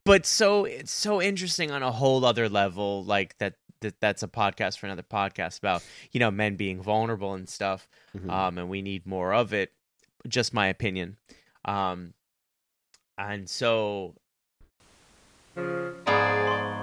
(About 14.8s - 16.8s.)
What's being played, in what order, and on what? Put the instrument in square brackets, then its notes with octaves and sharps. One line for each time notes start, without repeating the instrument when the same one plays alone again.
[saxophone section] C#3 F3
[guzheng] G#2 F3 B3 [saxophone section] G#4 [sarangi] D5 [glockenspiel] A#5 G#6
[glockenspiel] C6 C#6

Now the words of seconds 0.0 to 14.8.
but so it's so interesting on a whole other level like that, that that's a podcast for another podcast about you know men being vulnerable and stuff Mhm. um and we need more of it just my opinion um and so